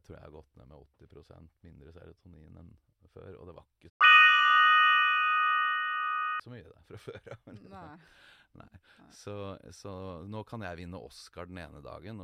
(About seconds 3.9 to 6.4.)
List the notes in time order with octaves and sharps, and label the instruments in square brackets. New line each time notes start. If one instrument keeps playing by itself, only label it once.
[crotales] D6 D#6 F#6 A#6 D#7 F#7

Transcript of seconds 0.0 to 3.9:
tror jeg har gått ned med 80% mindre serotonin enn før, og det var ikke